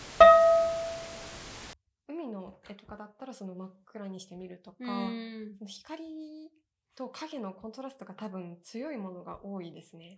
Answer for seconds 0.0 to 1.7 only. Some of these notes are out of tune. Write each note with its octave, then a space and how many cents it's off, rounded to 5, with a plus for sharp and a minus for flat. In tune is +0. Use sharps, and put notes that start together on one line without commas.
E5 +15 D#6 +30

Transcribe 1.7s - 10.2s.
海の絵とかだったらその真っ暗にしてみるとか、光と影のコントラストが多分強いものが多いですね。